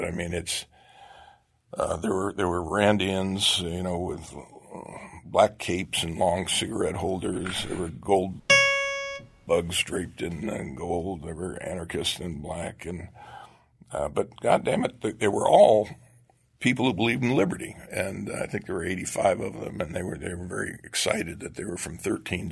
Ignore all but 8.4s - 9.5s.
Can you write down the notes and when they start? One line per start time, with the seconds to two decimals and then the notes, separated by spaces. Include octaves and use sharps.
8.50 C#5